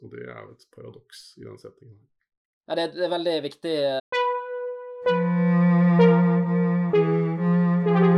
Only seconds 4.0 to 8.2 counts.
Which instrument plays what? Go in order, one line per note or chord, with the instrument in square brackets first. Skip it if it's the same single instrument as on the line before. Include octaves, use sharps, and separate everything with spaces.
[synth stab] B4
[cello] F3 [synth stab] B4
[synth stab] A#4
[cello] F3
[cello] E3 [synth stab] G#4
[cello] F3
[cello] F3 [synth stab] G#4
[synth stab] G4
G#4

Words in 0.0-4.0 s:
Og det er jo et paradoks i den settingen. Ja, det, det, er veldig viktig